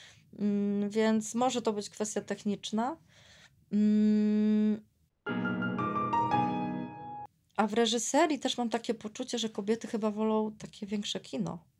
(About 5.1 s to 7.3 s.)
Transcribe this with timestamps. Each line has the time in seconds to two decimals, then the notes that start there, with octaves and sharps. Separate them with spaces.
5.26 A#2 F#3 B3 D#4 G#4 F6
5.45 F6
5.62 F6
5.78 F3 G#3 D#4 D6
5.95 D6
6.13 A#5
6.31 D3 F#3 B3 D#4 G#4 G#5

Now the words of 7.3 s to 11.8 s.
A w reżyserii też mam takie poczucie, że kobiety chyba wolą takie większe kino.